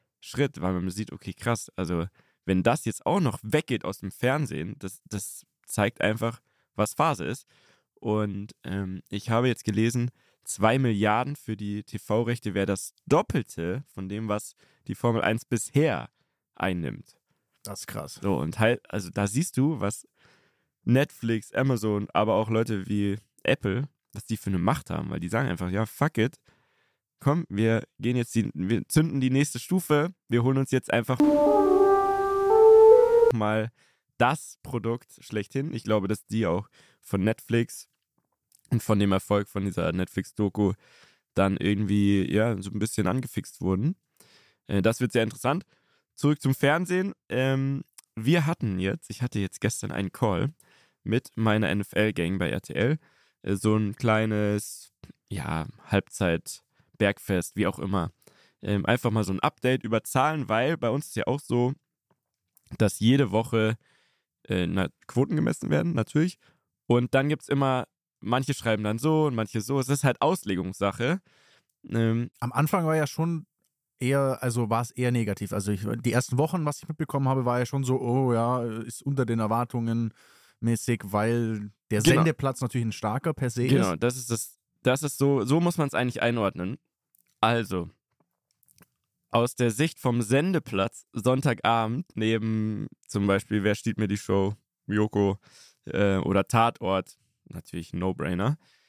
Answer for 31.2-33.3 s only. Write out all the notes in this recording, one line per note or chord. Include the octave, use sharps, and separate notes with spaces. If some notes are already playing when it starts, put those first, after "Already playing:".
Already playing: D4
G#4
G4
F#4
G4
A4
B4
A#4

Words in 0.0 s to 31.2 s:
Schritt, weil man sieht, okay, krass, also wenn das jetzt auch noch weggeht aus dem Fernsehen, das, das zeigt einfach, was Phase ist. Und ähm, ich habe jetzt gelesen, zwei Milliarden für die TV-Rechte wäre das Doppelte von dem, was die Formel 1 bisher einnimmt. Das ist krass. So, und halt, also da siehst du, was Netflix, Amazon, aber auch Leute wie Apple, was die für eine Macht haben, weil die sagen einfach, ja, fuck it, komm, wir gehen jetzt, die, wir zünden die nächste Stufe, wir holen uns jetzt einfach